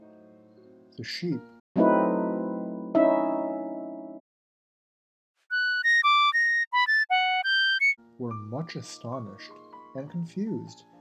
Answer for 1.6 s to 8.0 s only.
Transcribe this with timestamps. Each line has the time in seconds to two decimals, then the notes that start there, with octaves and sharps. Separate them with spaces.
1.76 F#3 A3 C4 D#4 E4 B4
2.95 C#4 D#4 E4 E5
5.51 F#6
5.84 A#6
6.04 D6
6.34 A#6
6.73 B5
6.87 A6
7.10 F#5
7.44 G6
7.80 C#7